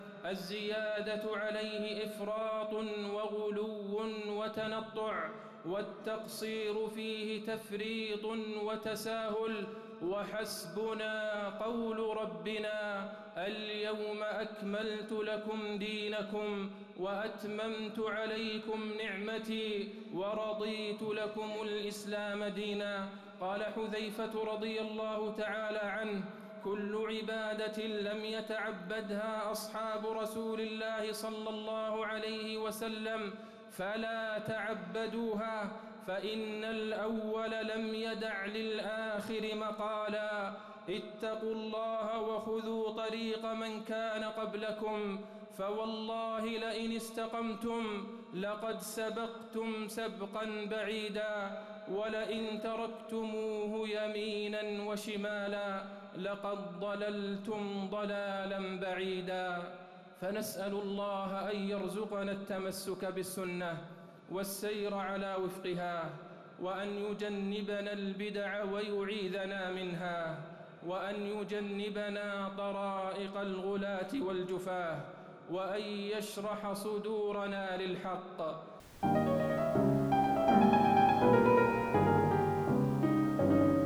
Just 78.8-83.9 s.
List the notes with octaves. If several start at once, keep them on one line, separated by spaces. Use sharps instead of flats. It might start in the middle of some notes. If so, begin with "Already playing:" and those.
G2 D#3 A#3 G5
D#5
C#5
D#5
D#5
E5
C#2 C#3 G3
G5
G5
E5
G#1 G#2 G3 A#3 G5
G#5
G#5
G5
G5
G#5
B1 A#2 G3 B3 B4
A#4
B4
A#4
G1 G2 D#3 A#3 G#4
A#4
G#4
G4
E2 C#3 G#3 B3
D#4
G1 G2 E3 C#4
D#4
C#4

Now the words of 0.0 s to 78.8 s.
الزيادة عليه إفراط وغلو وتنطع. والتقصير فيه تفريط وتساهل وحسبنا قول ربنا اليوم أكملت لكم دينكم وأتممت عليكم نعمتي ورضيت لكم الإسلام دينا. قال حذيفة رضي الله تعالى عنه كل عبادة لم يتعبدها أصحاب رسول الله صلى الله عليه وسلم فلا تعبدوها فإن الأول لم يدع للآخر مقالا. اتقوا الله وخذوا طريق من كان قبلكم فوالله لئن استقمتم لقد سبقتم سبقا بعيدا. ولئن تركتموه يمينا وشمالا لقد ضللتم ضلالا بعيدا. فنسأل الله أن يرزقنا التمسك بالسنة والسير على وفقها وأن يجنبنا البدع ويعيذنا منها وأن يجنبنا طرائق الغلاة والجفاة وأن يشرح صدورنا للحق